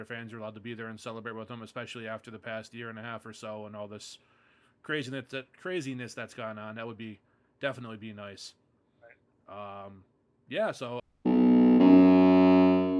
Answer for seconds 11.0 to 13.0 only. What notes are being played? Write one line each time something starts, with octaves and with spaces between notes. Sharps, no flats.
B1
F#2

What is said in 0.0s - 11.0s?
their fans are allowed to be there and celebrate with them, especially after the past year and a half or so and all this craziness that craziness that's gone on. That would be definitely be nice. Um, yeah. So